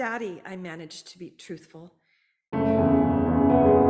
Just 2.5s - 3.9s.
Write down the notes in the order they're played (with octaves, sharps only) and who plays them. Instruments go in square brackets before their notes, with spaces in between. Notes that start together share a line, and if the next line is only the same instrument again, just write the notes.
[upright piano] F#1 A3
E2 C#3
F#1
E2 C#3
F#1 B3
G#3
C#3